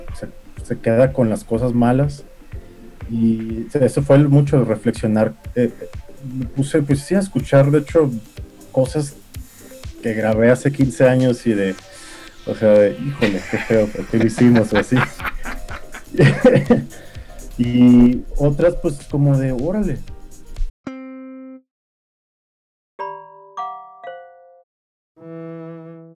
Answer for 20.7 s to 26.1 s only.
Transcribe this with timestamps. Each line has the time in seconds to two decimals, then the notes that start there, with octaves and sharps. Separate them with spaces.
20.87 C4
22.99 G4 D5 A#5 B5
23.57 F5 F#5 A#5 D6
24.04 C5 F5
25.20 E3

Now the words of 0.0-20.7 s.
se, se queda con las cosas malas. Y eso fue mucho reflexionar. Eh, eh, me puse, pues sí, a escuchar, de hecho, cosas que grabé hace 15 años y de, o sea, de, híjole, qué feo, ¿por qué lo hicimos? O así. y otras, pues como de, órale,